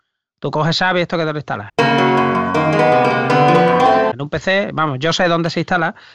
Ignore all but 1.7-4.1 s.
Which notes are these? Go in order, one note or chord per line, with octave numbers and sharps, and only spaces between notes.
C#3 A#3
F#3
F#2
F#2
D#3 A#3
G#3
B3
C3
A#3
C3
D3 B3
F3
B3
F#2
C4
A3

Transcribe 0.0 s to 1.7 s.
tú coges SAP y esto que te lo instalas.